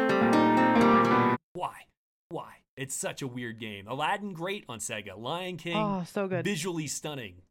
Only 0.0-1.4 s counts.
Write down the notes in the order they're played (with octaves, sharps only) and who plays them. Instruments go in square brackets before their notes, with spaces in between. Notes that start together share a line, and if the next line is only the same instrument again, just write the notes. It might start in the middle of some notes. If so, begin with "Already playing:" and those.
Already playing: [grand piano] A3 [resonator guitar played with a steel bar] C4
[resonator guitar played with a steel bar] G3
[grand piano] A#2 A#3
[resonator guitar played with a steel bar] D#4
C4
[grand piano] A#2 A#3
[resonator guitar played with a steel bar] G3
[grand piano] A#2 A#3
[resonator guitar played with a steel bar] G3
[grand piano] B2 B3